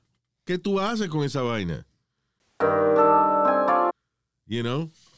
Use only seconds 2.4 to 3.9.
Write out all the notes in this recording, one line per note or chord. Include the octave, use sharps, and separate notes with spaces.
G2 D#3
D4 A4 A5
C4 G#5
F4 C#5 D5